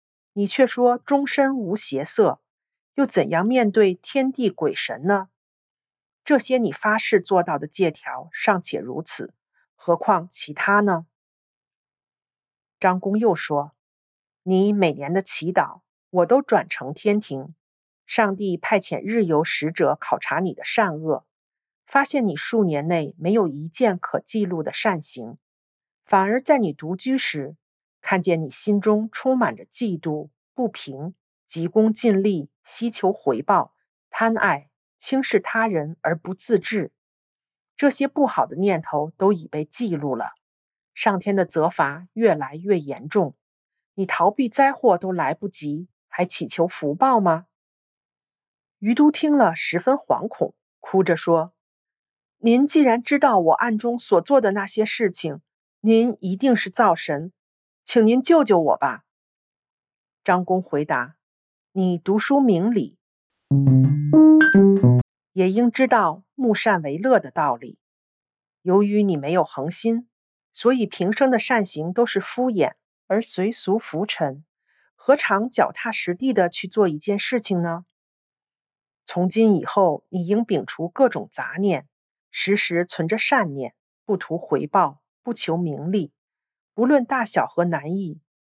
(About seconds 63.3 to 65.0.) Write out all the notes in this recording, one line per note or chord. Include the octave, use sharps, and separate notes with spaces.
C#3
C3
D3
D#4
G6
G3
B2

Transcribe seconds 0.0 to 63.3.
你却说终身无邪色，又怎样面对天地鬼神呢？这些你发誓做到的借条尚且如此，何况其他呢？张公又说：“你每年的祈祷，我都转呈天庭。上帝派遣日游使者考察你的善恶，发现你数年内没有一件可记录的善行，反而在你独居时。”看见你心中充满着嫉妒、不平、急功近利、希求回报、贪爱、轻视他人而不自制，这些不好的念头都已被记录了。上天的责罚越来越严重，你逃避灾祸都来不及，还祈求福报吗？于都听了十分惶恐，哭着说：“您既然知道我暗中所做的那些事情，您一定是灶神。”请您救救我吧。张公回答：“你读书明理，